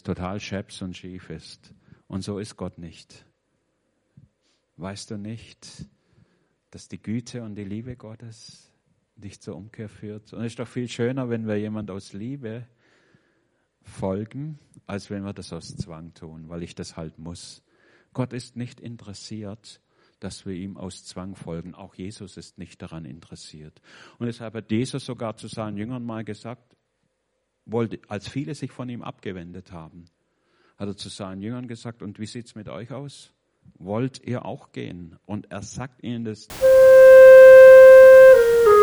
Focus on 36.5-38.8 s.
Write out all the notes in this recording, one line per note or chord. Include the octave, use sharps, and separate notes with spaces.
C5
A#4
G#4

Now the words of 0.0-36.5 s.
total scheps und schief ist. Und so ist Gott nicht. Weißt du nicht, dass die Güte und die Liebe Gottes dich zur Umkehr führt? Und es ist doch viel schöner, wenn wir jemand aus Liebe folgen, als wenn wir das aus Zwang tun, weil ich das halt muss. Gott ist nicht interessiert dass wir ihm aus Zwang folgen. Auch Jesus ist nicht daran interessiert. Und deshalb hat Jesus sogar zu seinen Jüngern mal gesagt, wollte, als viele sich von ihm abgewendet haben, hat er zu seinen Jüngern gesagt, und wie sieht's mit euch aus? Wollt ihr auch gehen? Und er sagt ihnen das